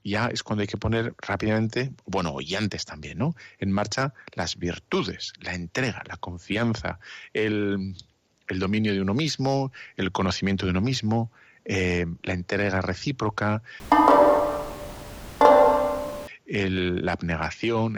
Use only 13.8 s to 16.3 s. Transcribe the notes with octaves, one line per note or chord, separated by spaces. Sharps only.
D4 D#4 B5
D3 G3
C4 D4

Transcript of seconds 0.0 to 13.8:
ya es cuando hay que poner rápidamente, bueno, y antes también, ¿no? En marcha las virtudes, la entrega, la confianza, el, el dominio de uno mismo, el conocimiento de uno mismo, eh, la entrega recíproca,